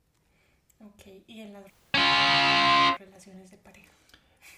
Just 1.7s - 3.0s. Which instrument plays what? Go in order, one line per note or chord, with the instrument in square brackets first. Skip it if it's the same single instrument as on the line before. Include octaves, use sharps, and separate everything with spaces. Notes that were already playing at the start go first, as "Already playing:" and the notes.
[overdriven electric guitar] C#4 F4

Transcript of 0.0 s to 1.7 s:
Ok, ¿y en las